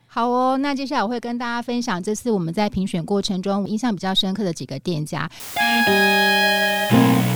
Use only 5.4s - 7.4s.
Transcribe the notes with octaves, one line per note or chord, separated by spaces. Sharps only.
A#3 F5 G#5
G3 D#5
B1 A2 A#3 C4